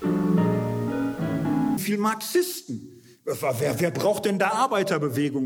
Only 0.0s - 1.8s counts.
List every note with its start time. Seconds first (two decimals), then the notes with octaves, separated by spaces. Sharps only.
0.02 F3 G3 D4 F#4 A4
0.37 A#2 A#3 G#4 D5 D#5 A#5
0.88 C#4 A#4 B4
1.18 E2 A2 D#3 E3 C#4 E4
1.45 A3 C4 D4 E4 G#5